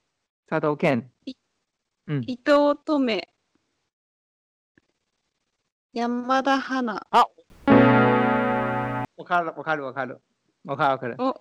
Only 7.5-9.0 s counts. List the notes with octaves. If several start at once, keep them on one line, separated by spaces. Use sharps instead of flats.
B2 A3 C#4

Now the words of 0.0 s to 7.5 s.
佐藤健。うん。伊藤とめ。山田花。わ